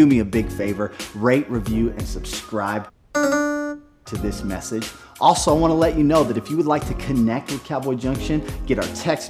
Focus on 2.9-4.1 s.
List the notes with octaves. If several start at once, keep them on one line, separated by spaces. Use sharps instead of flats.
D4
C#4
D4